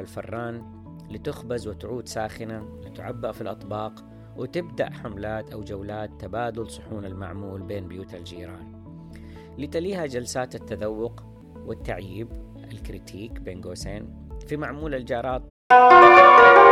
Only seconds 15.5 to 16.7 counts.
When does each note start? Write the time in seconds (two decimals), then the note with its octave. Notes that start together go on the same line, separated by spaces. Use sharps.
15.70 B3
15.90 F4
16.02 D5
16.17 C#5
16.37 A#4
16.56 G4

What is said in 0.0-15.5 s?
الفران لتخبز وتعود ساخنة لتعبأ في الأطباق وتبدأ حملات أو جولات تبادل صحون المعمول بين بيوت الجيران. لتليها جلسات التذوق والتعييب الكريتيك بين قوسين في معمول الجارات